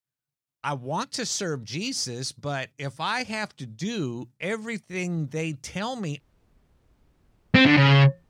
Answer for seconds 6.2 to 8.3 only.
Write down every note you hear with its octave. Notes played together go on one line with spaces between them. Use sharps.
C4
D3
C#3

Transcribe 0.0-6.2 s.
I want to serve Jesus, but if I have to do everything they tell me